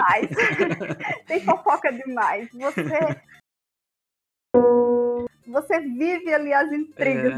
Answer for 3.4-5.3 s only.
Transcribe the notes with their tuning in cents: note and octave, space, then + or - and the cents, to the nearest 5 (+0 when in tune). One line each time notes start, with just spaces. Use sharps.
B3 -40